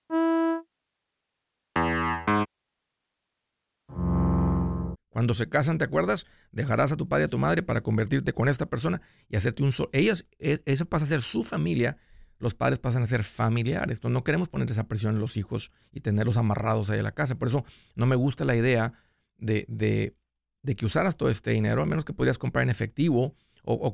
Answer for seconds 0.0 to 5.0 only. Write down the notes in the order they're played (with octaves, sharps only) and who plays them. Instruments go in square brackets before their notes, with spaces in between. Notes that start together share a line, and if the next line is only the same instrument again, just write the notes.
[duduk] E4
[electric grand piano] E2
G#2
[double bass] C2 F2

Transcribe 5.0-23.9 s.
Cuando se casan, ¿te acuerdas? Dejarás a tu padre y a tu madre para convertirte con esta persona y hacerte un solo. Ellas, e- eso pasa a ser su familia, los padres pasan a ser familiares. No queremos poner esa presión en los hijos y tenerlos amarrados ahí en la casa. Por eso no me gusta la idea de, de, de que usaras todo este dinero, a menos que podrías comprar en efectivo o, o